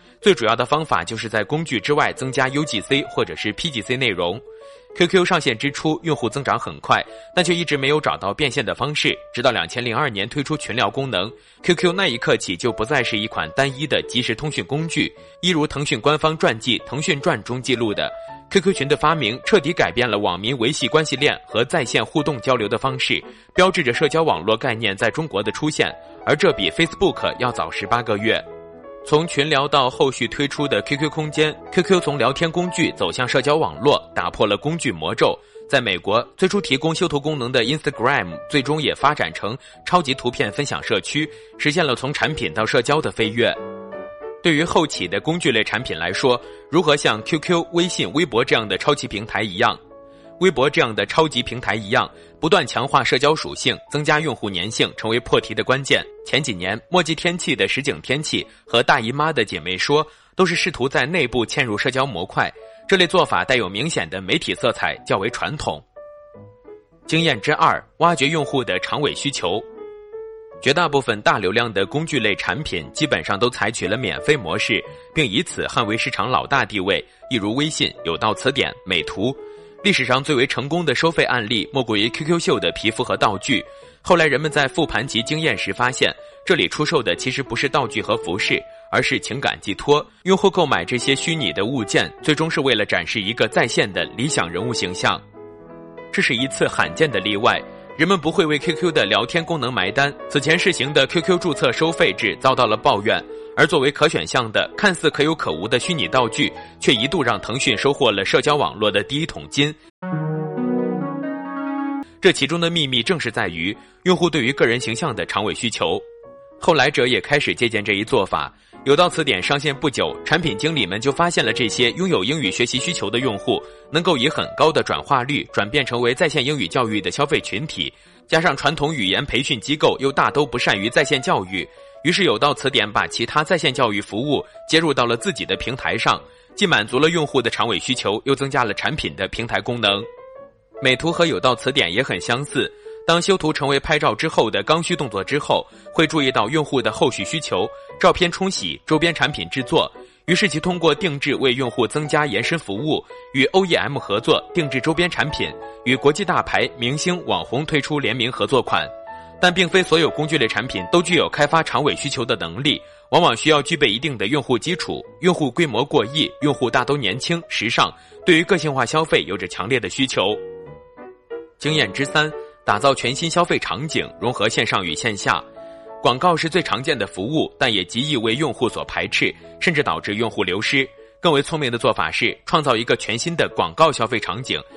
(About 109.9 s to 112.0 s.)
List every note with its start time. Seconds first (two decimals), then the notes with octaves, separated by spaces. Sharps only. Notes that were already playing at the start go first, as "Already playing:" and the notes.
110.02 F#3
110.12 D#3
110.34 F#3
110.57 B3
110.78 B3
111.01 C#4
111.23 D#4
111.45 C#4
111.56 C#4
111.67 C#4
111.78 C#4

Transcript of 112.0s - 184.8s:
这其中的秘密正是在于用户对于个人形象的长尾需求。后来者也开始借鉴这一做法。有道词典上线不久，产品经理们就发现了这些拥有英语学习需求的用户，能够以很高的转化率转变成为在线英语教育的消费群体。加上传统语言培训机构又大都不善于在线教育。于是有道词典把其他在线教育服务接入到了自己的平台上，既满足了用户的长尾需求，又增加了产品的平台功能。美图和有道词典也很相似，当修图成为拍照之后的刚需动作之后，会注意到用户的后续需求，照片冲洗、周边产品制作。于是其通过定制为用户增加延伸服务，与 OEM 合作定制周边产品，与国际大牌、明星、网红推出联名合作款。但并非所有工具类产品都具有开发长尾需求的能力，往往需要具备一定的用户基础，用户规模过亿，用户大都年轻、时尚，对于个性化消费有着强烈的需求。经验之三，打造全新消费场景，融合线上与线下。广告是最常见的服务，但也极易为用户所排斥，甚至导致用户流失。更为聪明的做法是创造一个全新的广告消费场景，